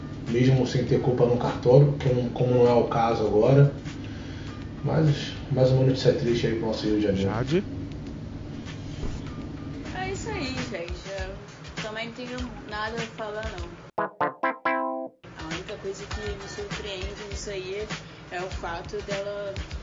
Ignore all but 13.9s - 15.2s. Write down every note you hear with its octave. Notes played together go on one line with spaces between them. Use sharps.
E3 G#3
D3 F3
C4 E4
C4 E4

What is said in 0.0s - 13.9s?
mesmo sem ter culpa no cartório, que não, como não é o caso agora. Mas mais uma notícia triste aí pro nosso Rio de Janeiro. Jade? É isso aí, gente. Eu também não tenho nada a falar não.